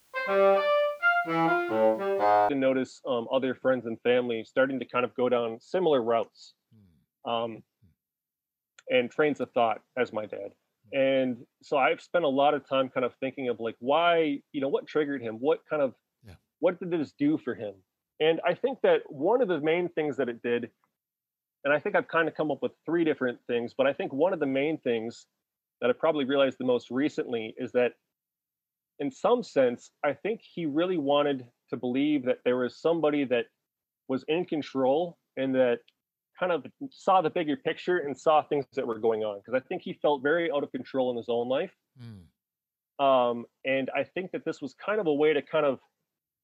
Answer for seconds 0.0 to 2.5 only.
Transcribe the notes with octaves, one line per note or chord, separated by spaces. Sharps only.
C5
G3
D5
F5
E3
F4
A2
G3
G#2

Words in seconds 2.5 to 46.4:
to notice um, other friends and family starting to kind of go down similar routes um, and trains of thought as my dad. And so I've spent a lot of time kind of thinking of like why, you know, what triggered him? What kind of, Yeah. what did this do for him? And I think that one of the main things that it did, and I think I've kind of come up with three different things, but I think one of the main things that I probably realized the most recently is that in some sense, I think he really wanted to believe that there was somebody that was in control and that kind of saw the bigger picture and saw things that were going on. Because I think he felt very out of control in his own life. Mm. Um, and I think that this was kind of a way to kind of